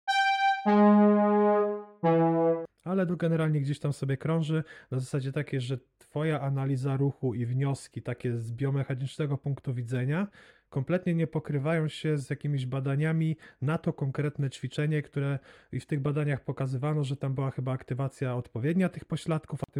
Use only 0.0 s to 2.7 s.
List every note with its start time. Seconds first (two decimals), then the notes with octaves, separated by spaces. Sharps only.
0.07 G5
0.65 G#3
2.03 E3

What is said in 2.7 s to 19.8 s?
ale to generalnie gdzieś tam sobie krąży na zasadzie takiej, że twoja analiza ruchu i wnioski takie z biomechanicznego punktu widzenia kompletnie nie pokrywają się z jakimiś badaniami na to konkretne ćwiczenie, które i w tych badaniach pokazywano, że tam była chyba aktywacja odpowiednia tych pośladków, a ty